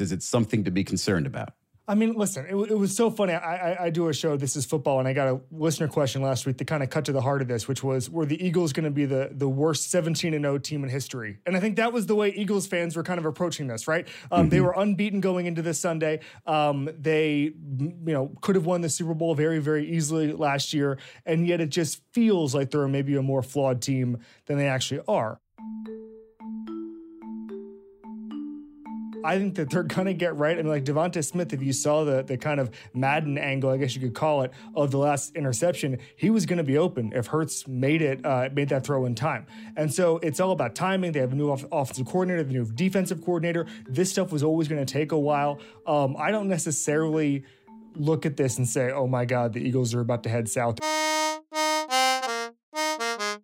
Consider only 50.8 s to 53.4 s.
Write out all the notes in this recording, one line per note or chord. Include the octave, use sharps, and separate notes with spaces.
D#4
D#4
C4
C4
A#3
D#4
A#3
G#3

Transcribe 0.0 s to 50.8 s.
Is it something to be concerned about? I mean, listen, it, it was so funny. I, I, I, do a show, This is Football, and I got a listener question last week that kind of cut to the heart of this, which was Were the Eagles going to be the, the worst 17 0 team in history? And I think that was the way Eagles fans were kind of approaching this, right? Um, mm-hmm. They were unbeaten going into this Sunday. Um, they, you know, could have won the Super Bowl very, very easily last year, and yet it just feels like they're maybe a more flawed team than they actually are. I think that they're going to get right. I mean, like Devonta Smith, if you saw the the kind of Madden angle, I guess you could call it, of the last interception, he was going to be open if Hurts made it uh, made that throw in time. And so it's all about timing. They have a new off- offensive coordinator, the new defensive coordinator. This stuff was always going to take a while. Um, I don't necessarily look at this and say, "Oh my God, the Eagles are about to head south"